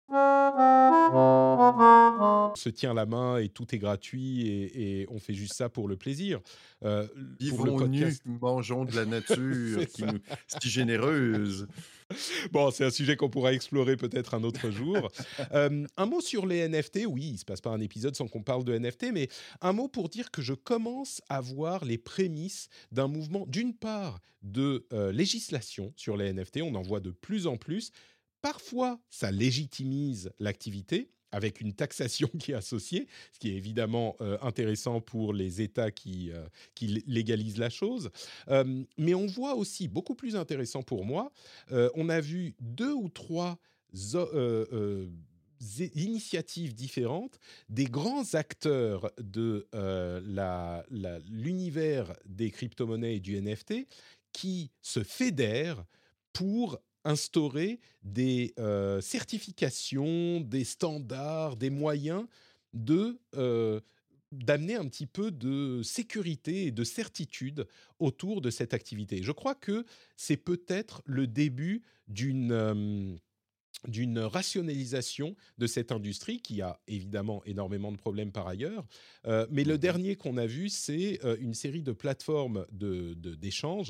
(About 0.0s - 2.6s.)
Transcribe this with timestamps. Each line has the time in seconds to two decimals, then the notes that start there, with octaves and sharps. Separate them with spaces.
0.11 C#4
0.56 C4
0.90 E4
1.09 C3
1.55 B3
1.77 A#3
2.18 G#3